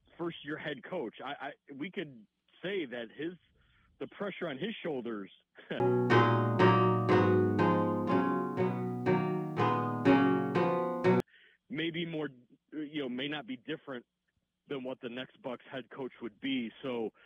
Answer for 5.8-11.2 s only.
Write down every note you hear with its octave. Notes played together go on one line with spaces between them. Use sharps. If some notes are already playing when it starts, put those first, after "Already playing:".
Already playing: B2 F#3 C#4
A#2 G#3 D#4 F#4
A#2 F#3 A#3 D#4
G#2 F#3 B3 F#4
F3 G#3 D#4
C#3 F#3 C#4 F4
B2 F#3 B3
D#3 F#3 A#3
A#2 G#3 B3 D#4
C#3 F#3 A#3 C#4
F3 B3 F#4
B2 F#3